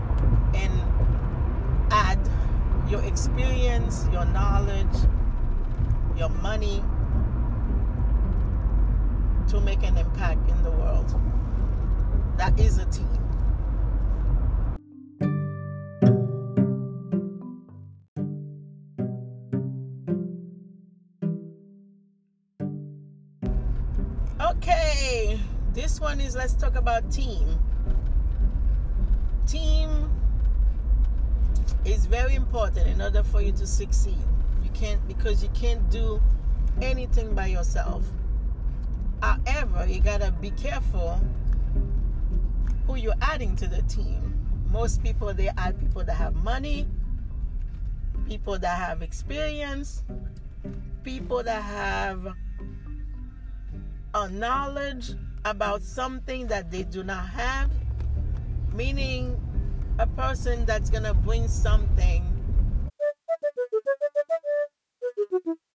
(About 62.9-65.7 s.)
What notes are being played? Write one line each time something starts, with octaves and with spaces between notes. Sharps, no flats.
D5
E5
D5
B4
A4
C#5
D5
D5
E5
D5
B4
G#4
F#4
E4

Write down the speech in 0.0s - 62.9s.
and add your experience, your knowledge, your money to make an impact in the world. That is a team. Okay, this one is let's talk about team. Team is very important in order for you to succeed. You can't because you can't do anything by yourself. However, you gotta be careful who you're adding to the team. Most people they add people that have money, people that have experience, people that have a knowledge about something that they do not have, meaning a person that's going to bring something